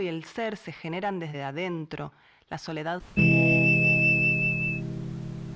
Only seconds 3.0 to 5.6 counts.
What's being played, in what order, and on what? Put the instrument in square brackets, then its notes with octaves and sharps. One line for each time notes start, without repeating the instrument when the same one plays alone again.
[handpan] C3 E3 G#3 [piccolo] E7